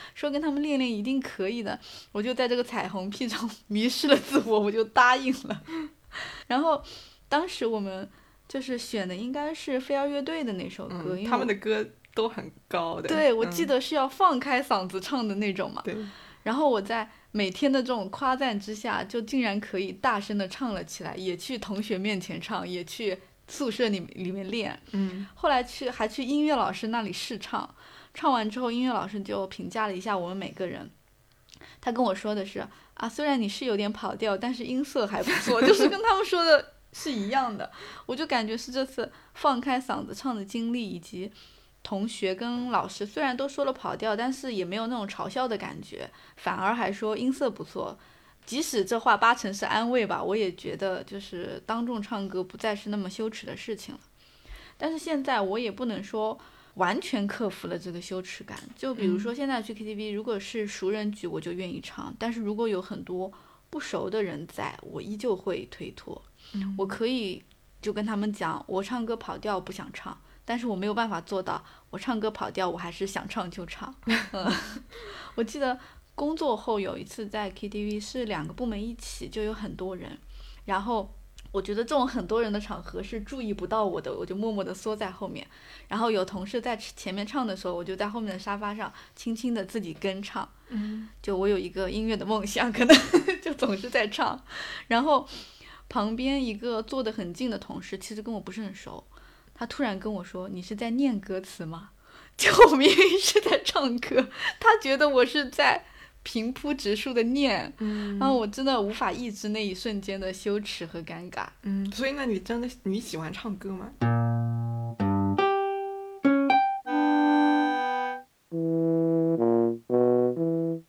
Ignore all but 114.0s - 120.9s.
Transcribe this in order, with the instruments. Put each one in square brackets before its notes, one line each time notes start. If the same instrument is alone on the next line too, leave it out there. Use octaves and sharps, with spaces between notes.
[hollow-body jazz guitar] A#2
G2
G4
C#4
G5
[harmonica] B3 G5 [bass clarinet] D4
[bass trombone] E3
A#2
B2
E3